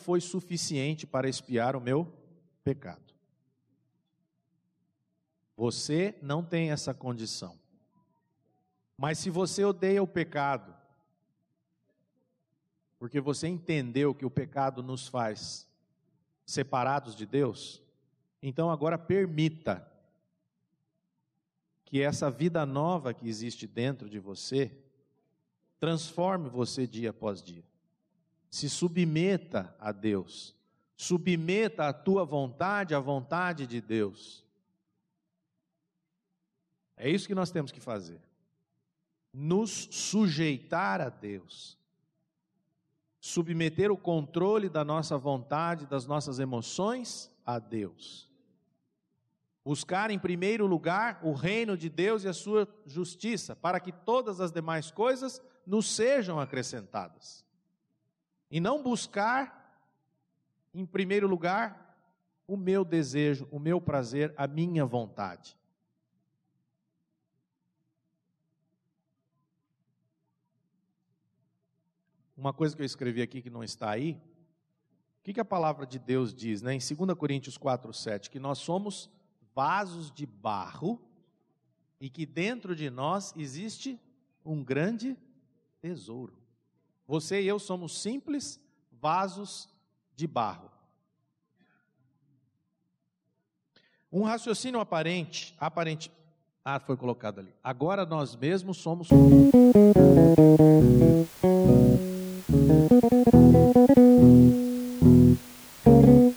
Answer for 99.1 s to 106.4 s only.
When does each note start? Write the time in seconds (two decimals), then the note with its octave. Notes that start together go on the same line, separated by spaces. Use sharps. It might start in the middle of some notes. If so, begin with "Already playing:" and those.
99.11 D#2 C#3 C#4
99.32 C#4
99.54 B3
99.75 G#3
99.96 E2 C#3 F#3
100.17 E3
100.38 D#3
100.59 D#3
100.80 C#2 B2
101.01 E3
101.44 F#3
101.64 C#2 B2
102.49 D#2 C#3
102.69 D#3
102.91 B3
103.03 A#3
103.12 B3
103.27 A#3
103.33 E2 B2 B3
103.54 B3
103.75 B3
103.89 C#4
103.97 B3
104.18 E2 B2
105.02 E2 B2
105.86 C#2 C#3 A#3
106.03 A#3
106.07 B3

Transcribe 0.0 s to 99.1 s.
foi suficiente para expiar o meu pecado. Você não tem essa condição. Mas se você odeia o pecado, porque você entendeu que o pecado nos faz separados de Deus, então agora permita que essa vida nova que existe dentro de você transforme você dia após dia. Se submeta a Deus. Submeta a tua vontade à vontade de Deus. É isso que nós temos que fazer. Nos sujeitar a Deus submeter o controle da nossa vontade, das nossas emoções a Deus. Buscar em primeiro lugar o reino de Deus e a sua justiça, para que todas as demais coisas nos sejam acrescentadas. E não buscar em primeiro lugar o meu desejo, o meu prazer, a minha vontade. uma coisa que eu escrevi aqui que não está aí. O que, que a palavra de Deus diz, né? Em 2 Coríntios 4, 7, que nós somos vasos de barro e que dentro de nós existe um grande tesouro. Você e eu somos simples vasos de barro. Um raciocínio aparente, aparente, ah, foi colocado ali. Agora nós mesmos somos